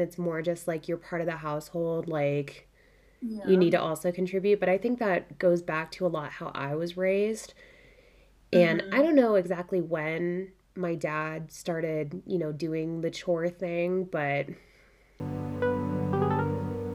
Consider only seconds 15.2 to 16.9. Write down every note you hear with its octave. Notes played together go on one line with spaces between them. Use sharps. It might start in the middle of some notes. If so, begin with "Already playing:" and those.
Already playing: G2 D3 F#3 B3
B4
G4
G#4
A4
A#4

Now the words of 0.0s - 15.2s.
It's more just like you're part of the household, like Yeah. you need to also contribute, but I think that goes back to a lot how I was raised. And mm-hmm. I don't know exactly when my dad started, you know, doing the chore thing, but